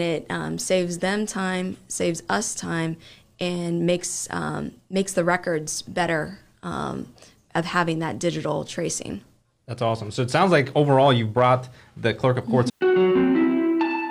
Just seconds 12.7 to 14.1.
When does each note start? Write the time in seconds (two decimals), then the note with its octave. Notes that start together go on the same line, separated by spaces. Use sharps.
12.82 F#4
12.96 F#3
13.15 C4
13.35 E4
13.81 A5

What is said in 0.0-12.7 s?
it um, saves them time, saves us time, and makes um, makes the records better um, of having that digital tracing. That's awesome. So it sounds like overall you brought the clerk of court's